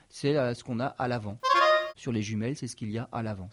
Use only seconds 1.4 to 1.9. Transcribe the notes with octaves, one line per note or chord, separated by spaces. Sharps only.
C5
C#5
F4
D#5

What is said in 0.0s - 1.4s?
C'est euh, ce qu'on a à l'avant.